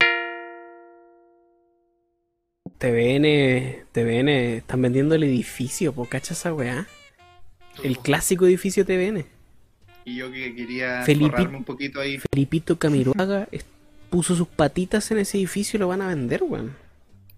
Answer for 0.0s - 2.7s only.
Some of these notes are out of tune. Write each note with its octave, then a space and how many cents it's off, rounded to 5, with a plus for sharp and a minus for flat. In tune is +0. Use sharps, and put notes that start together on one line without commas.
F4 -20 A#4 +15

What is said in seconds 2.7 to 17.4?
TVN, TVN, están vendiendo el edificio, po, ¿cacha esa weá? El clásico edificio TVN. Y yo que quería Felipe- un poquito ahí. Felipito Camiroaga es- puso sus patitas en ese edificio y lo van a vender, weón.